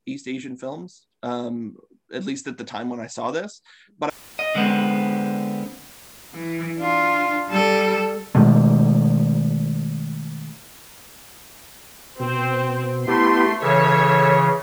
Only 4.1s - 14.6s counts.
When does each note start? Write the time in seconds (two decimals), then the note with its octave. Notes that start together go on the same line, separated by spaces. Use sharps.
4.39 D#5
4.55 D3 G#3 B3 C4
6.34 E3
6.79 D4 F4
7.49 G3 A4
8.35 B2 D#3 G#3 A3
12.20 B2 C4
13.07 A3 B3 E4 G4 C6
13.62 C#3 E3 A4 C#5 E5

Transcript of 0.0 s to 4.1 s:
East Asian films, um, at least at the time when I saw this. But